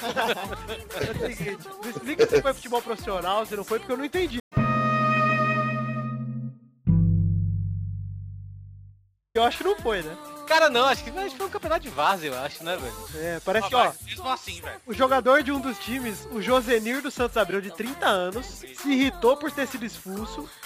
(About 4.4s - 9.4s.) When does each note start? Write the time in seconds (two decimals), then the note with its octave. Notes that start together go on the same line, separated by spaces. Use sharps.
4.57 C3 A3 A#3 D#5
6.87 G1 E3